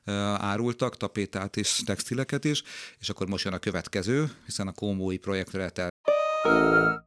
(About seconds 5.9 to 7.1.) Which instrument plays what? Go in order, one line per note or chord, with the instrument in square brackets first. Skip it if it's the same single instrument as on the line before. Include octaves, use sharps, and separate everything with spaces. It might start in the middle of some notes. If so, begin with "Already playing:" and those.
[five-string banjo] D5 [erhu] D#5
[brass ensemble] A1 [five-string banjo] A#4 [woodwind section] F#5 E6 F6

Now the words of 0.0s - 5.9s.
árultak, tapétát és textileket is, és akkor most jön a következő, hiszen a komói projektre